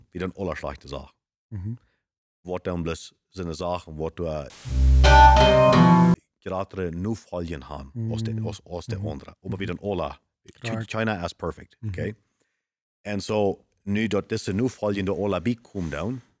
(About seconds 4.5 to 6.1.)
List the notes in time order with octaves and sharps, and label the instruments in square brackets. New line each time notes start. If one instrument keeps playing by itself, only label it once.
[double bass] C2
[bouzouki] D4 D#4 G4
[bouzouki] C3 D#5 [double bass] G3
[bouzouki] B2 [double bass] E3 F3